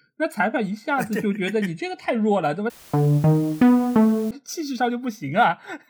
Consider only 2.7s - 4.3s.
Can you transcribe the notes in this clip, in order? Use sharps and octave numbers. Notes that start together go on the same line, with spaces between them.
D3
D#3
B3
A3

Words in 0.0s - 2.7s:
那裁判一下子 就觉得你这个太弱了，对吧？